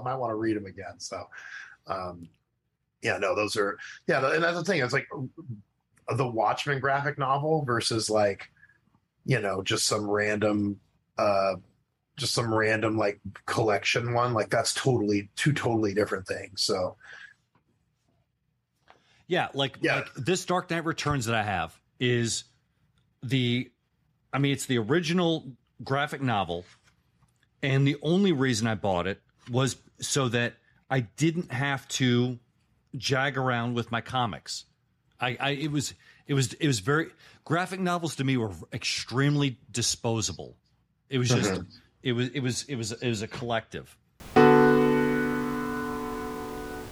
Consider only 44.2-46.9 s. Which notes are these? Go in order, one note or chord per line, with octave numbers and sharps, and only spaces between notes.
D3 B3 F#4 A4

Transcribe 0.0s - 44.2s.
I might want to read them again. So, um, yeah, no, those are yeah, and that's the thing. It's like the Watchmen graphic novel versus like, you know, just some random uh just some random like collection one like that's totally two totally different things so Yeah, like Yeah. like this Dark Knight Returns that I have is the I mean it's the original graphic novel and the only reason I bought it was so that I didn't have to jag around with my comics. I, I it was it was it was very graphic novels to me were extremely disposable. It was just mm-hmm. it was it was it was it was a collective.